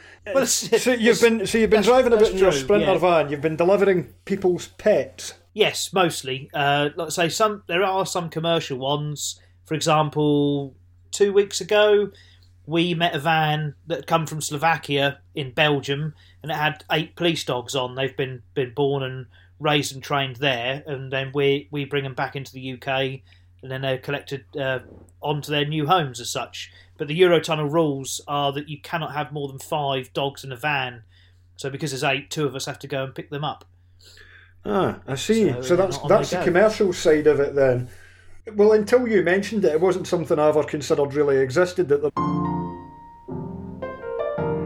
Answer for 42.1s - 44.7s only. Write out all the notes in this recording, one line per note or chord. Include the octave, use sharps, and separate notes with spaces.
F2 D3 F3 C6
A#5
F2 C3 G3
C5
A#4
D5
F2 C3 D#3 G3 A#4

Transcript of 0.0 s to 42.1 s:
Well, so you've been so you've been driving about that's in your sprinter yeah. van. You've been delivering people's pets. Yes, mostly. Uh, I say, some there are some commercial ones. For example, two weeks ago, we met a van that had come from Slovakia in Belgium, and it had eight police dogs on. They've been been born and raised and trained there, and then we we bring them back into the UK, and then they're collected uh, onto their new homes as such. But the Eurotunnel rules are that you cannot have more than five dogs in a van. So because there's eight, two of us have to go and pick them up. Ah, I see. So, So, that's that's the go. commercial side of it then. Well, until you mentioned it, it wasn't something I ever considered really existed that there